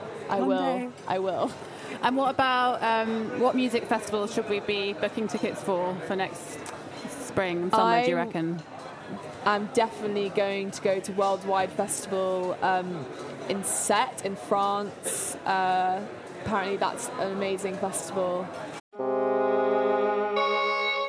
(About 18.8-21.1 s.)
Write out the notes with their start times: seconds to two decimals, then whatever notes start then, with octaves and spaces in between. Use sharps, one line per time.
18.99 C3 G#3
20.37 C#5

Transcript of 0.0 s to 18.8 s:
I One will. day. I will. And what about um, what music festivals should we be booking tickets for for next spring and summer? do you reckon? I'm definitely going to go to Worldwide Festival um, in Sète in France. Uh, apparently, that's an amazing festival.